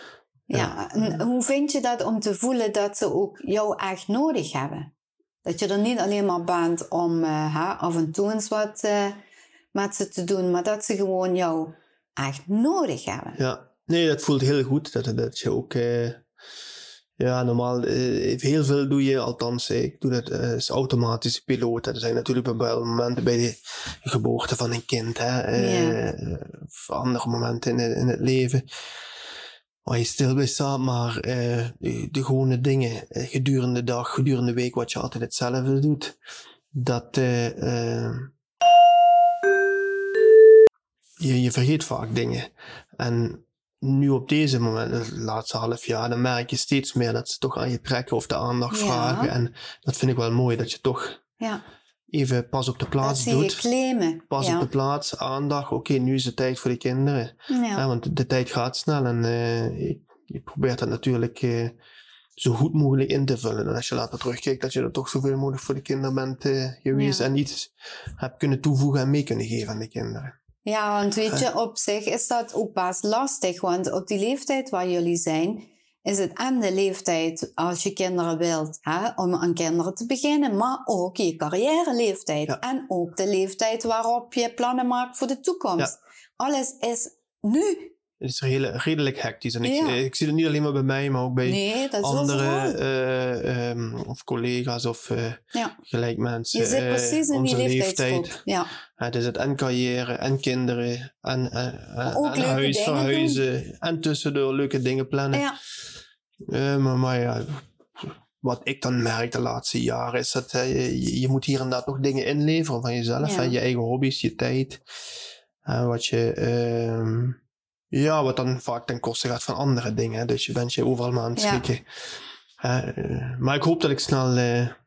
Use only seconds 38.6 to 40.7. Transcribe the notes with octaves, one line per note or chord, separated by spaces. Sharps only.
F5
G4
A4